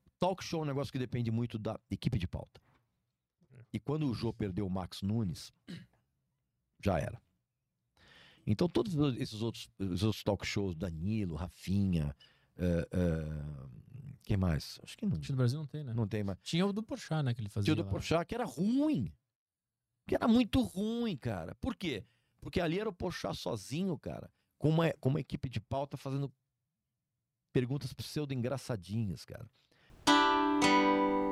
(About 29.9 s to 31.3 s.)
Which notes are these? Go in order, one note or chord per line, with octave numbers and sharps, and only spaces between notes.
D4 E4 G4
G3 B3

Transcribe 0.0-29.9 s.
Talk show é um negócio que depende muito da equipe de pauta. E quando o Jô perdeu o Max Nunes, já era. Então, todos esses outros, os outros talk shows, Danilo, Rafinha, eh, eh, quem mais? Acho que não. Aqui no Brasil não tem, né? Não tem mais. Tinha o do Porchat, né? Que ele fazia. Tinha o do lá. Porchat, que era ruim. Que era muito ruim, cara. Por quê? Porque ali era o Porchat sozinho, cara, com uma, com uma equipe de pauta fazendo perguntas pseudo-engraçadinhas, cara.